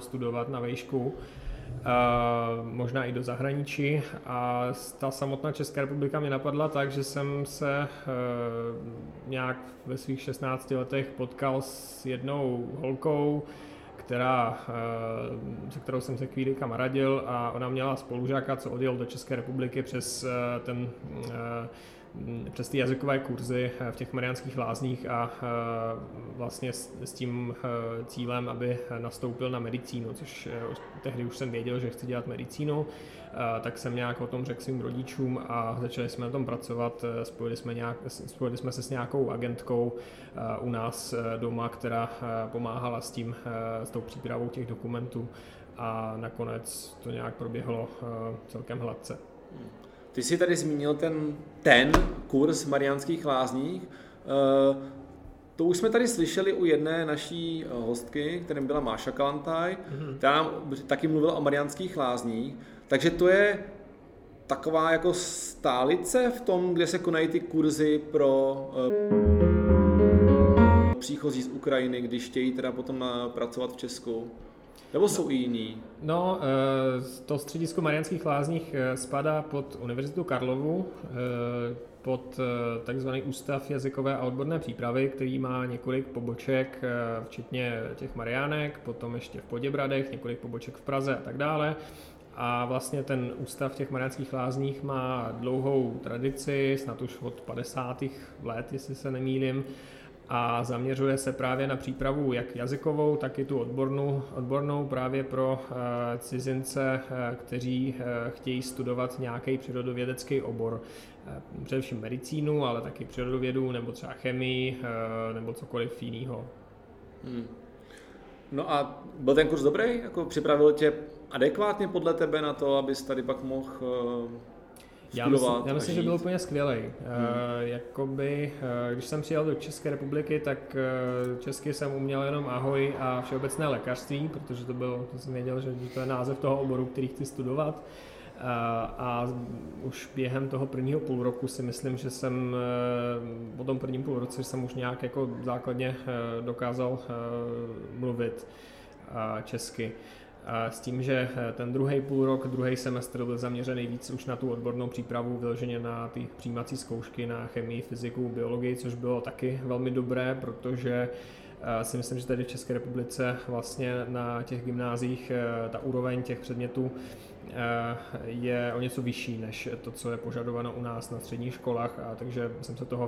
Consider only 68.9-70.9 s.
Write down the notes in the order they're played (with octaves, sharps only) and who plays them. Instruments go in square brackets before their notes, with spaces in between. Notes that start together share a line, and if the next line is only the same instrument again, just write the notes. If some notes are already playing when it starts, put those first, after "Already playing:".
Already playing: [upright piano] G#3
G#2
[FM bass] E2
[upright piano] F3
[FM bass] E2 [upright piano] G2
[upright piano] G#3
[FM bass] F2
[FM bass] F#2 [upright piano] C#4
[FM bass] F2
[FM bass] F2 [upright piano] A#3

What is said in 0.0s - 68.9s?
studovat na vejšku možná i do zahraničí. A ta samotná Česká republika mě napadla tak, že jsem se e, nějak ve svých 16 letech potkal s jednou holkou, která, e, se kterou jsem se chvíli kamarádil a ona měla spolužáka, co odjel do České republiky přes e, ten přes ty jazykové kurzy v těch mariánských lázních a vlastně s tím cílem, aby nastoupil na medicínu, což tehdy už jsem věděl, že chci dělat medicínu, tak jsem nějak o tom řekl svým rodičům a začali jsme na tom pracovat. Spojili jsme, nějak, spojili jsme se s nějakou agentkou u nás doma, která pomáhala s tím, s tou přípravou těch dokumentů a nakonec to nějak proběhlo celkem hladce. Ty jsi tady zmínil ten, ten kurz Mariánských lázních. Eh, to už jsme tady slyšeli u jedné naší eh, hostky, kterým byla Máša Kalantaj, mm-hmm. která nám taky mluvila o Mariánských lázních. Takže to je taková jako stálice v tom, kde se konají ty kurzy pro eh,